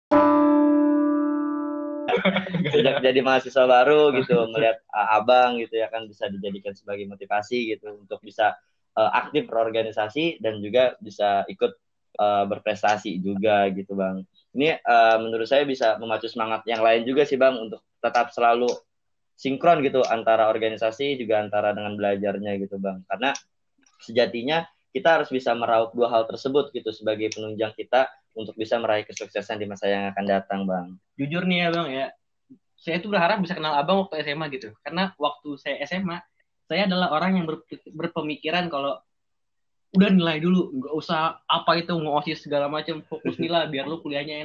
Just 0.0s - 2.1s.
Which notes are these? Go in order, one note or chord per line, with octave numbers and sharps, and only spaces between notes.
D4 E4 A5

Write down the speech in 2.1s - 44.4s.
Sejak jadi mahasiswa baru gitu melihat uh, abang gitu ya kan bisa dijadikan sebagai motivasi gitu untuk bisa uh, aktif berorganisasi dan juga bisa ikut uh, berprestasi juga gitu bang ini uh, menurut saya bisa memacu semangat yang lain juga sih bang untuk tetap selalu sinkron gitu antara organisasi juga antara dengan belajarnya gitu bang. Karena sejatinya kita harus bisa meraup dua hal tersebut gitu sebagai penunjang kita untuk bisa meraih kesuksesan di masa yang akan datang bang. Jujur nih ya bang ya. Saya tuh berharap bisa kenal abang waktu SMA gitu. Karena waktu saya SMA saya adalah orang yang berpemikiran kalau udah nilai dulu nggak usah apa itu ngosis segala macam fokus nilai biar lu kuliahnya